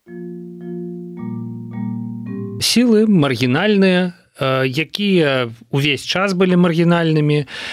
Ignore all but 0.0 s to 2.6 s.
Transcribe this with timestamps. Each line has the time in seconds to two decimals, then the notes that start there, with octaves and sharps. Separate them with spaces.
0.06 F3 A#3 F4
0.61 F3 A#3 F4
1.17 A#2 G3 A#3
1.72 A#2 G3 A#3
2.26 A2 G3 C4 G4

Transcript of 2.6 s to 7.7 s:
сілы маргінальныя якія увесь час былі маргінальнымі